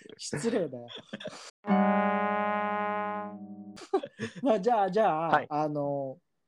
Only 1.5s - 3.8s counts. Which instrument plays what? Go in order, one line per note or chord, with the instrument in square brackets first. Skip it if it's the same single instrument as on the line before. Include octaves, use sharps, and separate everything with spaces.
[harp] G#2 G3 F#5 [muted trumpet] G#3